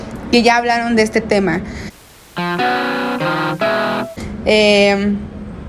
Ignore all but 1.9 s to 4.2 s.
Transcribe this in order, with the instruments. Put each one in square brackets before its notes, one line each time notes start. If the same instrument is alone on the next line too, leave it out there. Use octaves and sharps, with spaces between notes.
[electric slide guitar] F3
[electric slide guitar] B3 C#4 [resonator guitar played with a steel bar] F#4
[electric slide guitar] D#3 F3 [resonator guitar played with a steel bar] C5
[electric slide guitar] B2 G#3 [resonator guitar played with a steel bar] E5